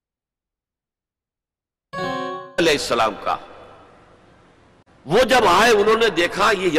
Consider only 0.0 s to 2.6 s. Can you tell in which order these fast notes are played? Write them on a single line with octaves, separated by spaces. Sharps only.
C#5 F#4 C4